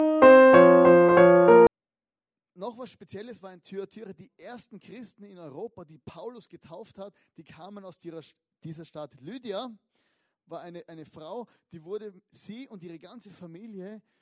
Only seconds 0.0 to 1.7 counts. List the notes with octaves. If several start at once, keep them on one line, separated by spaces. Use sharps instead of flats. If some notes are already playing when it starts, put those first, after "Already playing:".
Already playing: D#4
C4 C5
F3 C#5
F3 C5
C5
F3 C#5
A#3 A#4